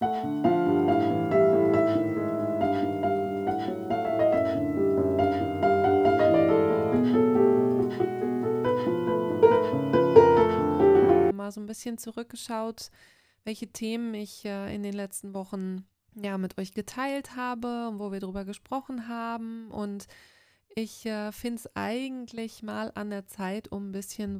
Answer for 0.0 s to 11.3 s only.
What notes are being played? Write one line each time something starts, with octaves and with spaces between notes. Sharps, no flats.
A3 F#5
D3
F3 F5
G2
A2 F5
E3
G3 E5
A2
G#2 E5
D#3
G#3
G#2
G2 F5
D#3
G3 F5
G2
A2 F#5
F#3
A3 F5
E5
A2
D#5
F#2 E5
D3
G3
F#2
G2 F5
D#3
G3 F5
G2 F#5
A2 F5
D#5
E3
D5
G#3 A4
A2
B2 G#4
F#3 A4
A3 G4
B2
G#3 F#4
G#3 F#4
B2 G#4
B2 A4
G#2 B4
F3
A3 B4
G#2
A#4
A3 B4
C#3
F3 B4
F2 A#4
A3 A4
D3
F#3 G4
F#4
F2
F4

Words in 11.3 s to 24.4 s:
mal so ein bisschen zurückgeschaut, welche Themen ich äh, in den letzten Wochen ja mit euch geteilt habe und wo wir drüber gesprochen haben. Und ich äh, finde es eigentlich mal an der Zeit, um ein bisschen